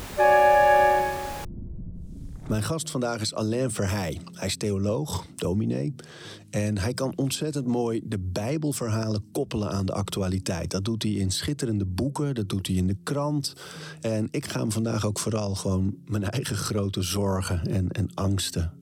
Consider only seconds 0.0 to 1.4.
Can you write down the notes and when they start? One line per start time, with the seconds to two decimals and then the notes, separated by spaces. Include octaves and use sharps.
0.19 F#4 C#5 D5 G#5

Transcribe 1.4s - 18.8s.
Mijn gast vandaag is Alain Verheij. Hij is theoloog, dominee. En hij kan ontzettend mooi de Bijbelverhalen koppelen aan de actualiteit. Dat doet hij in schitterende boeken, dat doet hij in de krant. En ik ga hem vandaag ook vooral gewoon mijn eigen grote zorgen en, en angsten